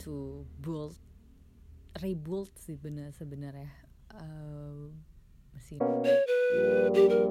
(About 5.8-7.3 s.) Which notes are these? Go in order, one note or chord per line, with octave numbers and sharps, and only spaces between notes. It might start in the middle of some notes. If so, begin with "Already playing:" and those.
Already playing: B2 A#3 C#4
C#5
B4
A#1 A#2 G3
G4
A#4